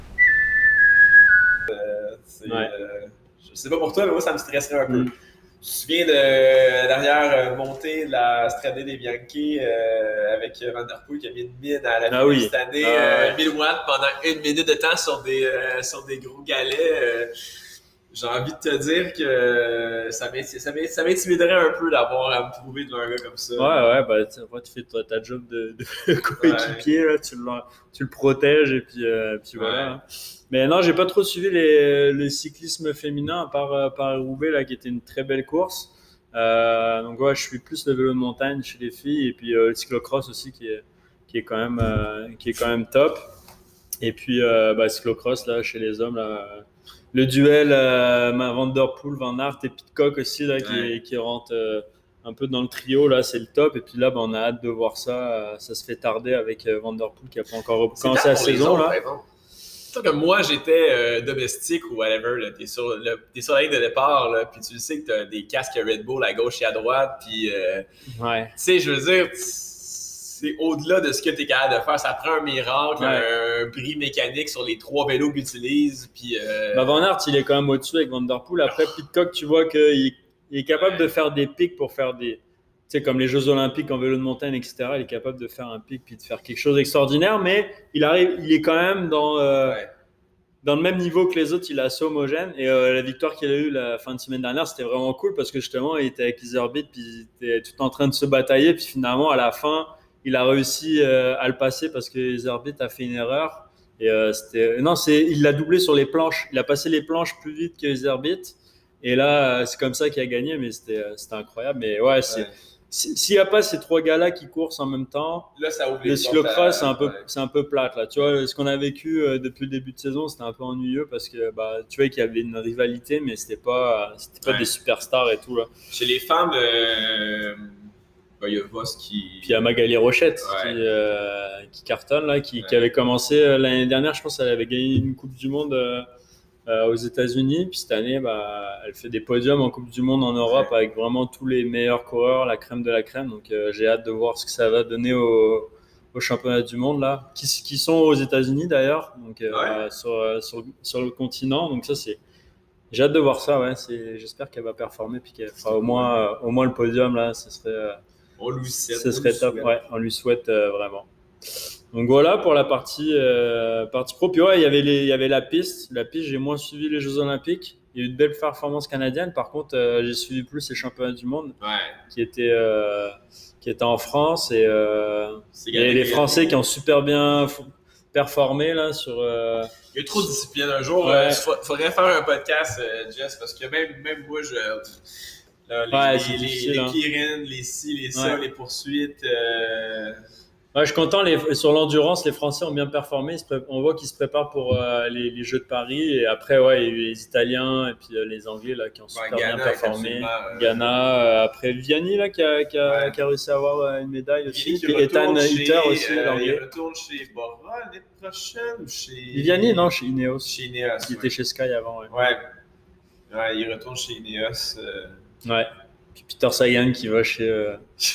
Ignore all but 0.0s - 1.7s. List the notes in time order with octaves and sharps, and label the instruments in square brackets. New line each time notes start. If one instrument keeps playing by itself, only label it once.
[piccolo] B6
A6
G#6
F#6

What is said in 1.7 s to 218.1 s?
euh, c'est, Ouais. euh, je sais pas pour toi, mais moi, ça me stresserait un peu. Mm. Je me souviens de la dernière euh, montée de la Strade des Bianchi euh, avec Van Der Poel qui a mis une mine à la Ah fin oui. cette année, Ah euh, ouais. 1000 watts pendant une minute de temps sur des, euh, sur des gros galets. Euh, j'ai envie de te dire que ça m'int- ça m'int- ça m'intimiderait un peu d'avoir à me trouver devant un gars comme ça. Ouais, ouais, bah, tu fais ta, ta job de, de coéquipier, tu, le, tu le protèges et puis, euh, puis voilà. Ouais. hein. Mais non, j'ai pas trop suivi les, le cyclisme féminin à part euh, Paris-Roubaix, là, qui était une très belle course. Euh, donc, ouais, je suis plus le vélo de montagne chez les filles et puis euh, le cyclocross aussi qui est, qui est, quand, même, euh, qui est quand même top. Et puis, euh, bah, cyclocross, là, chez les hommes, là, euh, le duel euh, Van Der Poel, Van Aert et Pitcock aussi, là, qui, Ouais. qui rentre euh, un peu dans le trio, là, c'est le top. Et puis là, bah, on a hâte de voir ça. Euh, Ça se fait tarder avec euh, Van Der Poel qui a pas encore C'est commencé la saison, là. sûr que moi, j'étais euh, domestique ou whatever. là. T'es sur, le- t'es sur la ligne de départ, là, puis tu le sais que t'as des casques Red Bull à gauche et à droite. Puis, euh, Ouais. tu sais, je veux dire, c'est au-delà de ce que t'es capable de faire. Ça prend un miracle, Ouais. un bris mécanique sur les trois vélos qu'ils utilisent. Puis, euh, Bah, Van Aert, il est quand même au-dessus avec Van Der Poel. Après, Pitcock, tu vois qu'il il est capable Ouais. de faire des pics pour faire des. Tu sais, comme les Jeux Olympiques en vélo de montagne, etc. Il est capable de faire un pic puis de faire quelque chose d'extraordinaire, mais il arrive, il est quand même dans, euh, ouais. dans le même niveau que les autres. Il est assez homogène. Et euh, la victoire qu'il a eue la fin de semaine dernière, c'était vraiment cool parce que justement, il était avec Iserbyt, puis il était tout en train de se batailler. Puis finalement, à la fin, il a réussi euh, à le passer parce que Iserbyt a fait une erreur. Et euh, c'était non, c'est il l'a doublé sur les planches. Il a passé les planches plus vite que Zerbit. Et là, c'est comme ça qu'il a gagné, mais c'était euh, c'était incroyable. Mais ouais, c'est Ouais. s'il n'y a pas ces trois gars-là qui courent en même temps, Là, ça ouvre les cyclocross c'est un peu ouais. c'est un peu plate là. Tu vois, ce qu'on a vécu depuis le début de saison, c'était un peu ennuyeux parce que bah tu vois qu'il y avait une rivalité, mais c'était pas c'était pas Ouais. des superstars et tout là. Chez les femmes, euh, bah, il y a Voss qui. Puis il y a Magali Rochette Ouais. qui, euh, qui cartonne là, qui, avait commencé euh, l'année dernière, je pense qu'elle avait gagné une Coupe du Monde euh, aux États-Unis. Puis cette année, bah, elle fait des podiums en Coupe du Monde en Europe avec vraiment tous les meilleurs coureurs, la crème de la crème. Donc euh, j'ai hâte de voir ce que ça va donner au, au championnat du monde là, qui, qui sont aux États-Unis d'ailleurs, donc sur, sur, sur le continent. Donc ça c'est J'ai hâte de voir ça, ouais. J'espère qu'elle va performer puis qu'elle fera au moins, euh, au moins le podium là. Ce serait, euh, on lui souhaite. Ce serait top, ouais. On lui souhaite euh, vraiment. Donc voilà pour la partie, partie pro. Puis ouais, il y avait les, il y avait la piste. La piste, j'ai moins suivi les Jeux Olympiques. Il y a eu de belles performances canadiennes. Par contre, j'ai suivi plus les championnats du monde ouais. qui étaient qui étaient en France et, et les Français qui ont super bien performé là sur. Euh, il y a trop de discipline. Un jour, il euh, faudrait faire un podcast, euh, Jess, parce que même, même moi, je. Les, ouais, les, les, les, hein. Kirin, les ci, les ça, les poursuites. Ouais, je suis content. Sur l'endurance, les Français ont bien performé. on voit qu'ils se préparent pour euh, les, Jeux de Paris. Et après, ouais, il y a eu les Italiens et puis euh, les Anglais là, qui ont super bien performé. Euh, Ghana. après, Vianney là, qui, a, qui, a, qui a réussi à avoir une médaille aussi. Et Ethan Hutter aussi. Il retourne chez Bora l'année prochaine chez. Vianney, non, chez Ineos. Chez Ineos. Il était chez Sky avant. Ouais. ouais. il retourne chez Ineos. Ouais. Peter Sagan qui va chez euh,